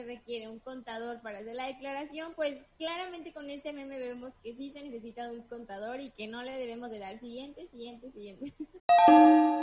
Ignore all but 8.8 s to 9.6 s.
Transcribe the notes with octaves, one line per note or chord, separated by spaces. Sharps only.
F5
A5
D#4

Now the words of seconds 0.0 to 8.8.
requiere un contador para hacer la declaración, pues claramente con ese meme vemos que sí se necesita un contador y que no le debemos de dar siguiente, siguiente, siguiente.